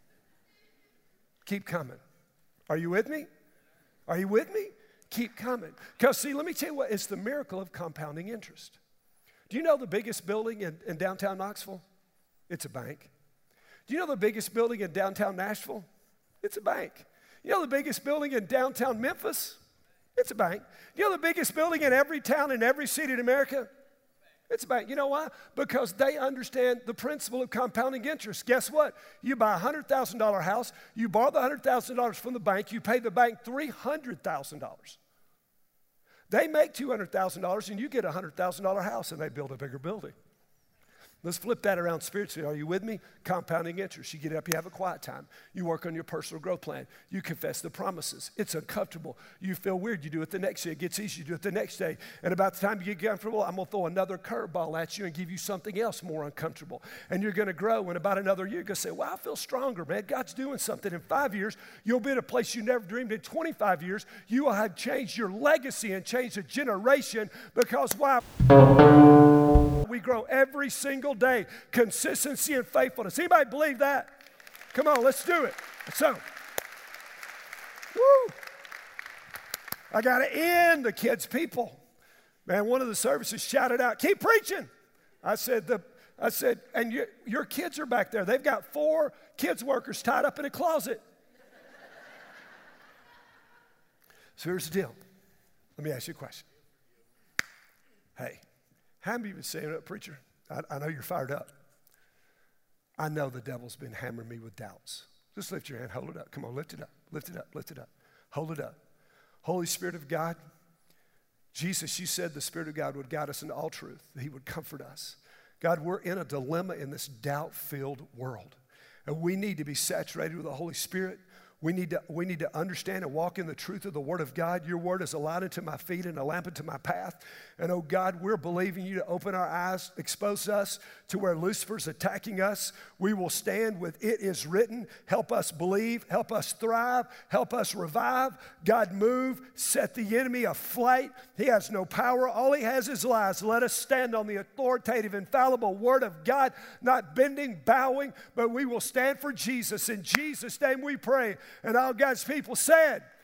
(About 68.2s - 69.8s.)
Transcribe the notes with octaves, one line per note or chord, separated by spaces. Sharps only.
C3
C#3
C3
C3
D3
C#3